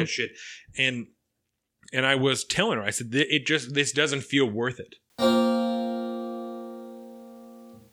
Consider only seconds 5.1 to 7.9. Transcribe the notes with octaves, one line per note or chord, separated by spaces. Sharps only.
A#3 C4 F4